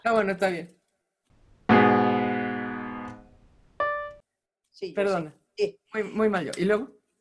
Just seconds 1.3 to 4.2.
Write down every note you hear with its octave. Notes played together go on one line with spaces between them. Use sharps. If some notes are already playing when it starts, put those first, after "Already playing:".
G#2 B2 B3 G#4
D5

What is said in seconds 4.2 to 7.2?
Sí, Perdona. Sí. Muy, muy mal yo. ¿Y luego?